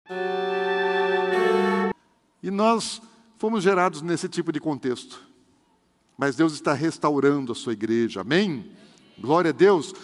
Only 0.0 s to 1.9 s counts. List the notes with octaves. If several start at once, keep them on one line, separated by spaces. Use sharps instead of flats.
F#3 G4 A5
G3 A3 A#3 F#4 A4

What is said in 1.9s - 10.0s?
E nós fomos gerados nesse tipo de contexto. Mas Deus está restaurando a sua igreja, amém? Glória a Deus.